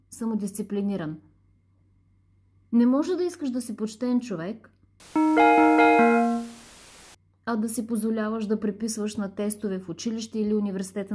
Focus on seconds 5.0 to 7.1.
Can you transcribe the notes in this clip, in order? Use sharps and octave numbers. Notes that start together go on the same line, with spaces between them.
D#4
A#4 F5 G#5
D#4
A#4 F5 G#5
A#3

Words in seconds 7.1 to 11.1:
а да си позволяваш да преписваш на тестове в училище или университета,